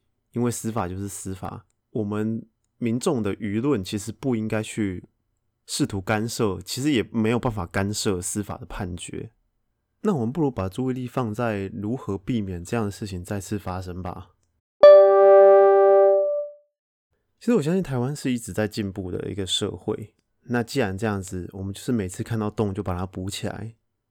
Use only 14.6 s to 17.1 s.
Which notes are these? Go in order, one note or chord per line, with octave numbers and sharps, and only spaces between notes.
G4 D5